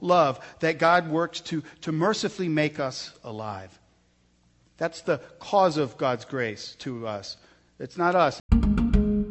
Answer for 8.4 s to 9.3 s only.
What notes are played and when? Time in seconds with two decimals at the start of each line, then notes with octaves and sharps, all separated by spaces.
8.52 A#3
8.63 G#3
8.77 A#3
8.93 G#3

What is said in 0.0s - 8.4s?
love that God works to, to mercifully make us alive. That's the cause of God's grace to us. It's not us,